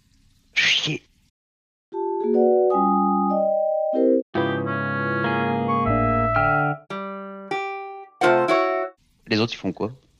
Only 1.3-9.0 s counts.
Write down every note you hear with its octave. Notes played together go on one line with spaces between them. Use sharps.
F4 G4 A5
A#3 F#4 G#4
F#4 B4 D5 F#5
G3 C#4 F4 G5 G#5 D#6
D5 D#5 G5
C4 E4 G4 A#4 C5
G#2 C#3 E4 F4 G4 B4
C#4
A#3 G#4
C#6
G#1 A2 D4 E5
D3 G5 F6
G3
G4
C3 A3 C4 F4 C5 F#5
E4 F#4 C#5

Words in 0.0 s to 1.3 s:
Chier.